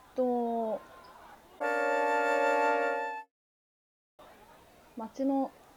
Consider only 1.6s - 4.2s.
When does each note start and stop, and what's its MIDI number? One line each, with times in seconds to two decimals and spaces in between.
1.61 3.19 61
1.61 3.19 62
1.61 3.19 70
1.61 3.19 73
1.61 3.19 77
1.61 3.19 81